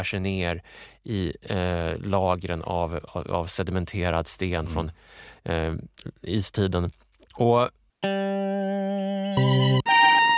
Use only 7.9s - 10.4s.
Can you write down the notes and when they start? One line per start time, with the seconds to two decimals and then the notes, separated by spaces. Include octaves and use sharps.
8.04 G3
9.37 C3 B5
9.88 G5 A#5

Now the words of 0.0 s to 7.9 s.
sig ner i eh, lagren av, av, av sedimenterad sten mm. från eh, istiden. Och